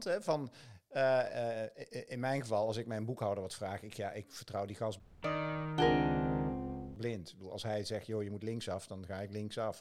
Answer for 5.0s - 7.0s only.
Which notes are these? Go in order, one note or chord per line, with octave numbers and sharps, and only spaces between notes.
D#3 D5 D#5 D#6 D7
C#2 C4 D4 F4 G#4 A#4 F#5 G7